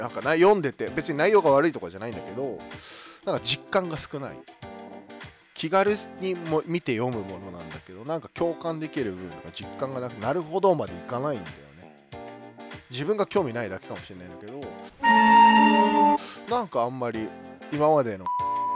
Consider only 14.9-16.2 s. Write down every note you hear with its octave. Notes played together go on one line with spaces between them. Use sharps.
A3 C#4 A5 A#5
G#3 D4 A5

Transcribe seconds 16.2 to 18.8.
なんかあんまり今までの